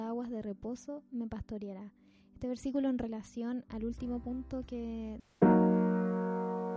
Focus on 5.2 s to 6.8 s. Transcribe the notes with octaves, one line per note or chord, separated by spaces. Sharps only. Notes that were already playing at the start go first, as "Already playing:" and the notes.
F#3 A#3 D#4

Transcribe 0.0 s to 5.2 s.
a aguas de reposo me pastoreará. Este versículo en relación al último punto que